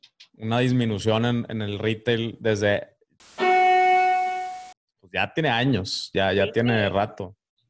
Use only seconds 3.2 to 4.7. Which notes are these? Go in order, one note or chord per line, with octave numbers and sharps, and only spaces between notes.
F#4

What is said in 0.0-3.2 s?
una disminución en, en el retail desde